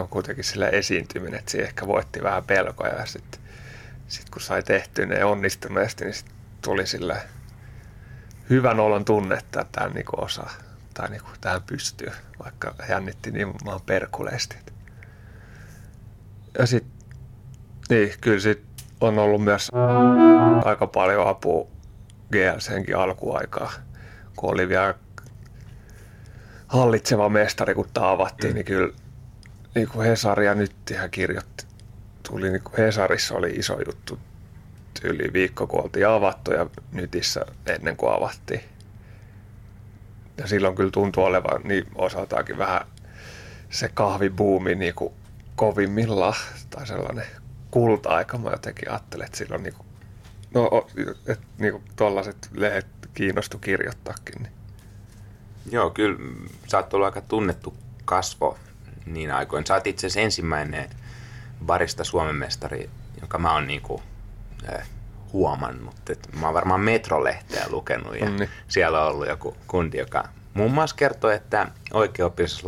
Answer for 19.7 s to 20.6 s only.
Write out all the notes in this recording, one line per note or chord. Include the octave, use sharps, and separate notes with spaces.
B2
B3
E4
A#2